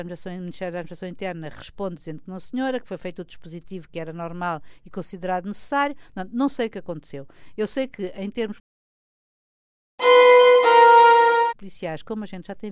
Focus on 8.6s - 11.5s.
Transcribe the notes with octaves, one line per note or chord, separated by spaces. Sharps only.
B4 C6
A#4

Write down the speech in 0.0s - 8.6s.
da o Ministério da Administração Interna, responde dizendo que não, senhora, que foi feito o dispositivo que era normal e considerado necessário. Não, não sei o que aconteceu. Eu sei que, em termos